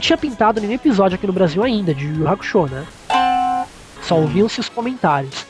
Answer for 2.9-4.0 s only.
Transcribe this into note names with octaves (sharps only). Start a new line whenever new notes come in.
C4 F#5 A5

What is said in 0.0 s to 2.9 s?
tinha pintado nenhum episódio aqui no Brasil ainda, de Yu Yu Hakusho, né?